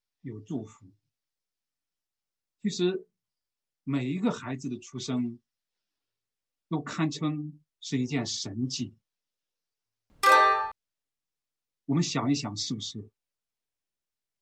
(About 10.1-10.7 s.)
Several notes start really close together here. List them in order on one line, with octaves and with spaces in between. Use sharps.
G4 C5 D#5 A4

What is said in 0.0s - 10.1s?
有祝福。其实，每一个孩子的出生。都堪称是一件神迹。